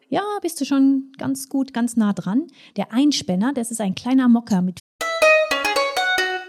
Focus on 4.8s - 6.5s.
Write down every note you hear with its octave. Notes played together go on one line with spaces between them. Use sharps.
E5
D#5
C#4
G#4
C#5
F#5
F#4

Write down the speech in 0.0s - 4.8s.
Ja, bist du schon ganz gut, ganz nah dran. Der Einspänner, das ist ein kleiner Mocker mit